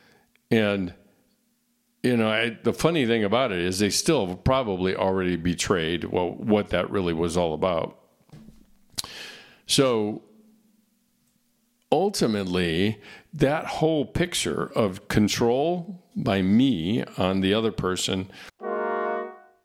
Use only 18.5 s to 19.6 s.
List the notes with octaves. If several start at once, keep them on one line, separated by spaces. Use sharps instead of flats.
G#3 A#3 D#4 F4 F#4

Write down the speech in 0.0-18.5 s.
And you know, I, the funny thing about it is they still probably already betrayed well what that really was all about. So ultimately, that whole picture of control by me on the other person